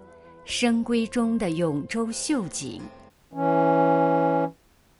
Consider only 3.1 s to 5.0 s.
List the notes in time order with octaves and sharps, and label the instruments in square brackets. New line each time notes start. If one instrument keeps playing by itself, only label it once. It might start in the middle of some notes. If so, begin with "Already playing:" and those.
[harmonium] E3 C#4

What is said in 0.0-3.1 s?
深闺中的永州秀景，